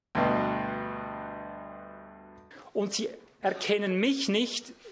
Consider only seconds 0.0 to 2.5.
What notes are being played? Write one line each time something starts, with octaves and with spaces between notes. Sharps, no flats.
D2 G2 B2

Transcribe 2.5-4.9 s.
und sie erkennen mich nicht,